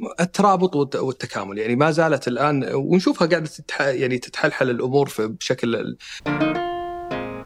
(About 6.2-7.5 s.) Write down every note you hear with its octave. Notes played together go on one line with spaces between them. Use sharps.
D3 F3 A#3 D4
D#4
F4
A#2 G#3 C4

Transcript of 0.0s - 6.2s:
الترابط والتكامل يعني ما زالت الآن ونشوفها قاعدة يعني تتحلحل الأمور بشكل